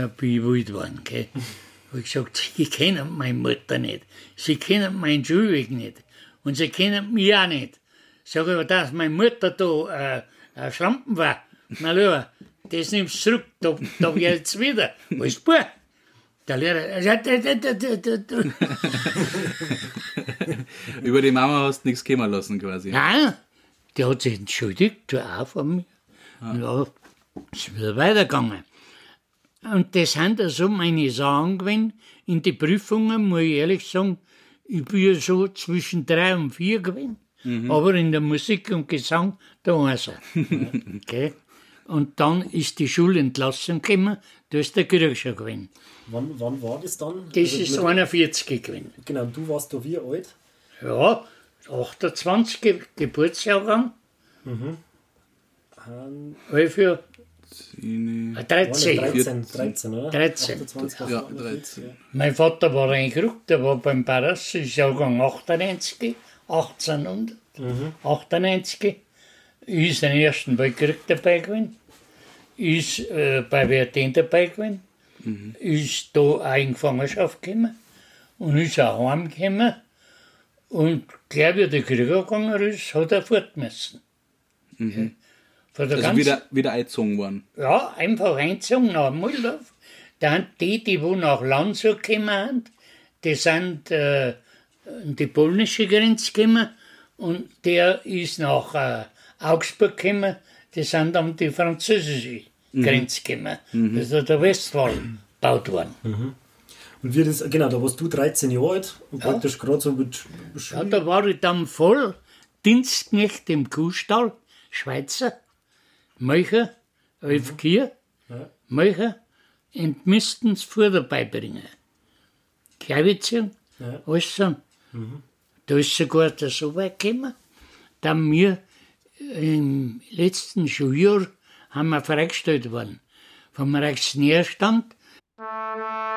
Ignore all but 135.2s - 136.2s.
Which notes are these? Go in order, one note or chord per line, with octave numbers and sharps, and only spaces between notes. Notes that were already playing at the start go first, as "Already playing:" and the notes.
A3
A3